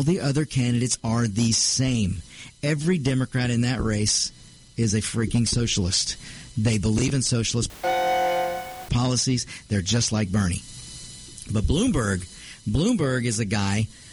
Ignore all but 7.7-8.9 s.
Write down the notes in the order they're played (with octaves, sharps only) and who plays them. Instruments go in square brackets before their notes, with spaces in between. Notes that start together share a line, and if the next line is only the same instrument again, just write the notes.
[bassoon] F3 [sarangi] F#5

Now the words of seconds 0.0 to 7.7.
the other candidates are the same. Every Democrat in that race is a freaking socialist. They believe in socialist